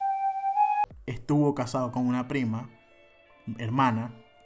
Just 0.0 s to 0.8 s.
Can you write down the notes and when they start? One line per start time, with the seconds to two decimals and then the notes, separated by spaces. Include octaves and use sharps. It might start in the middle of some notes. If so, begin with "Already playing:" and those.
Already playing: G5
0.55 G#5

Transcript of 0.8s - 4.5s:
estuvo casado con una prima, hermana,